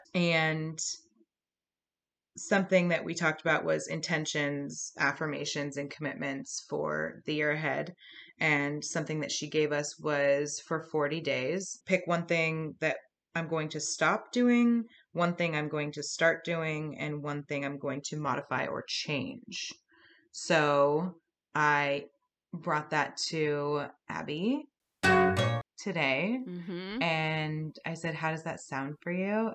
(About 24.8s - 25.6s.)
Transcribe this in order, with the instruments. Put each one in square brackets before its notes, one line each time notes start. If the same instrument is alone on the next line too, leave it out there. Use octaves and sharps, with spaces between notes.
[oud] F#2 C#3 F#4
A#2 C#5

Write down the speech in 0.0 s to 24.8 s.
And something that we talked about was intentions, affirmations, and commitments for the year ahead. And something that she gave us was for 40 days, pick one thing that I'm going to stop doing, one thing I'm going to start doing, and one thing I'm going to modify or change. So I brought that to Abby